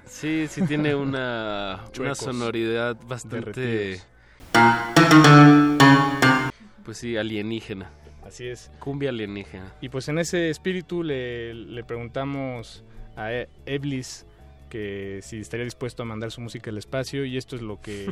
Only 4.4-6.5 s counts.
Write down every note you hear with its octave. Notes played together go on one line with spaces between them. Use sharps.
A#2
E3
D#3
D3
C#3
C3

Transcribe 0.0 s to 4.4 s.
Sí, sí tiene una, una sonoridad bastante, derretidos.